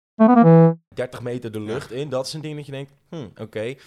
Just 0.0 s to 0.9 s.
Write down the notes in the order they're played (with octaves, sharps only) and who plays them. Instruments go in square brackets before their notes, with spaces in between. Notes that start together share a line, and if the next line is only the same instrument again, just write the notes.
[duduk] A3
B3
A#3
E3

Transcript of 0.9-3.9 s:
30 meter de lucht in. Dat is een ding dat je denkt, hm, oké.